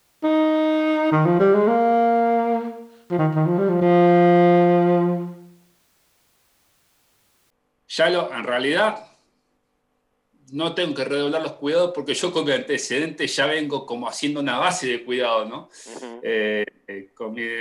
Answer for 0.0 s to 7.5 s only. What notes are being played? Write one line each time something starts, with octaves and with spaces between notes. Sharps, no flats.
D#4
D#3
F3
G3
G#3
A#3
F3
D#3
D#3
F3
G3
F3
F3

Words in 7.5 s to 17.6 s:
ya lo, en realidad no tengo que redoblar los cuidados porque yo con mi antecedente ya vengo como haciendo una base de cuidado, ¿no? Eh, eh, con mi